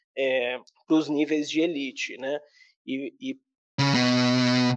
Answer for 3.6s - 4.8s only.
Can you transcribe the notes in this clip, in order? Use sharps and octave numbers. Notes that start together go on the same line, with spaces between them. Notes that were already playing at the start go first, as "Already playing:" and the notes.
C#3
B2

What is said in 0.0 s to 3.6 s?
é, para os níveis de elite. Né, e, e